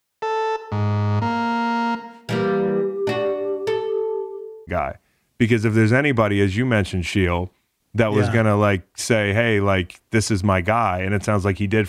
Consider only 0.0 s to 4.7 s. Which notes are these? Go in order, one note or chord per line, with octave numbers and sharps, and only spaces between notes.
A4
G#2
A#3
E3 G3 A#3 G4
D4 F#4
A4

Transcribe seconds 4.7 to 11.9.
guy. Because if there's anybody, as you mentioned, Sheil, that was yeah. gonna like say, "Hey, like this is my guy," and it sounds like he did